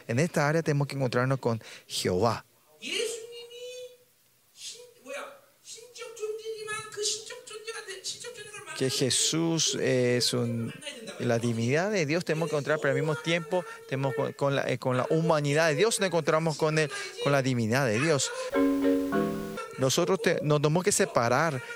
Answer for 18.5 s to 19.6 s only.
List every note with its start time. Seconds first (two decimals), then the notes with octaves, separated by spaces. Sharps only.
18.52 C#4 G4 A#4 C#5
18.82 C#4 G4 A#4 C#5
19.12 E3 G#3 D#4 G4 B4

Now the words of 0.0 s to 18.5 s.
En esta área tenemos que encontrarnos con Jehová. Que Jesús es un la divinidad de Dios tenemos que encontrar, pero al mismo tiempo tenemos con, con la, eh, con la humanidad de Dios nos encontramos con, el, con la divinidad de Dios.